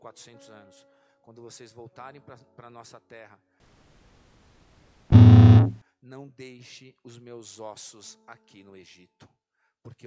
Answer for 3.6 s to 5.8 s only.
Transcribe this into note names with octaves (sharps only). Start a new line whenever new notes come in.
F#2 A2 B3